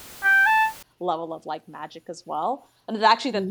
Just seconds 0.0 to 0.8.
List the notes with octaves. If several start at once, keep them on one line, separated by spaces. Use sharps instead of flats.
G5
A5